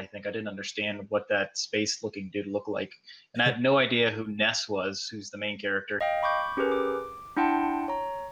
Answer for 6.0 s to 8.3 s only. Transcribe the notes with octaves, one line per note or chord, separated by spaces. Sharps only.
D#5 F5 G5
B5 C#6 D6 G6
C#4 G4 G#4 A#4 B4
D6
D4 E4 F#5 G5 A5 C6
C#5 A#5